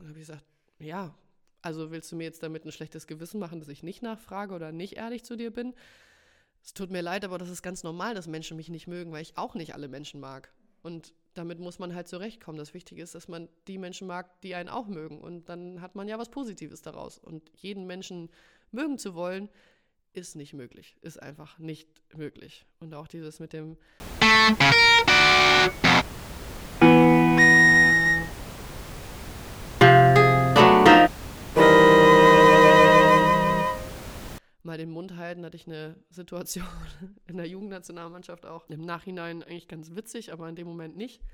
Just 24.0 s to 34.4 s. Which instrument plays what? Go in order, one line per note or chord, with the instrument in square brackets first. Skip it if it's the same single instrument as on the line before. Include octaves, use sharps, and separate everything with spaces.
[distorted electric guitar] A3
C#3
A#4
F#4 D5
F2 B2
[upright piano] E3 [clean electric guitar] B3
[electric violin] A#6
[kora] C3 F3
G#4
F#3 A3 B3 D4
F3 D#4 A#4 E5
[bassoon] D#3 [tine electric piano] E3 G3 A#4 [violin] C5 D#5 [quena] B5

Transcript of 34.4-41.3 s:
mal den Mund halten, hatte ich eine Situation in der Jugendnationalmannschaft auch im Nachhinein eigentlich ganz witzig, aber in dem Moment nicht.